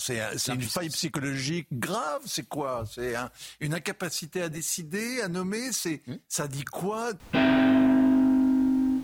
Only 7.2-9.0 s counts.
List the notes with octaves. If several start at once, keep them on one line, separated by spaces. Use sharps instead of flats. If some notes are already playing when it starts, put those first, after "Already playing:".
C4 D#4 A#4 E5 G5